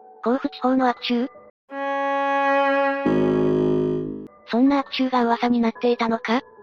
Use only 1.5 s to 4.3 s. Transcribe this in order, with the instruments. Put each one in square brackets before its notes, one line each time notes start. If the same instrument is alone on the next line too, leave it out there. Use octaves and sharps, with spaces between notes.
[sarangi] C#4
[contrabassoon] G#1